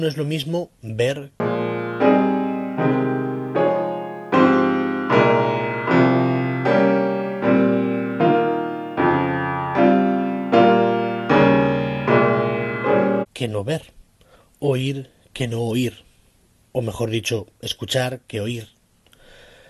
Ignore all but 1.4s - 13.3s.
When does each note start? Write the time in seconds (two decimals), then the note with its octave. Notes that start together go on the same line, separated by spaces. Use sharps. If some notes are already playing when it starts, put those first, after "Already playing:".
Already playing: A#2 F3 G#3
2.00 G3 C4 D#4 G#4 D#5
2.77 C3 D#3 G#3 C4 G4
3.55 F3 G#3 D#4 G#4 C#5
4.32 G#2 F3 C4 G4 C5
5.10 C2 A#2 G#3 D#4 A#4
5.87 C2 C3 F3
6.65 G3 A#3 C#4 G4
7.42 A#2 G3 C4
8.20 D#3 A#3 F4
8.97 F2 C#3 F3
9.75 G3 C4 F4
10.52 A#2 G3 A#3 F4
11.30 D#2 C#3 G3 C#4 G#4
12.07 C2 A#2 G#3
12.84 A#2 G3 C#4 G#4 C5